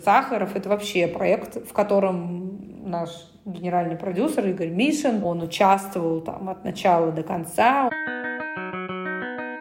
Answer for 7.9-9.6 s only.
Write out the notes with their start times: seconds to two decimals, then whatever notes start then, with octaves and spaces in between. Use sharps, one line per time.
7.91 D#4
8.07 B3
8.24 D#4
8.40 D#4
8.57 F#3
8.73 F#3
8.89 F#3
9.05 D#4
9.22 B3
9.38 D#4